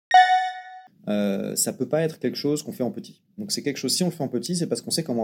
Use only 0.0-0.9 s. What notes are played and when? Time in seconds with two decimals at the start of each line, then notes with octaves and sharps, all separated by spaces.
0.11 A#6
0.14 F#5
0.17 A6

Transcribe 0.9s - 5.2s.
euh, ça peut pas être quelque chose qu'on fait en petit. Donc c'est quelque chose, si on le fait en petit, c'est parce qu'on sait comment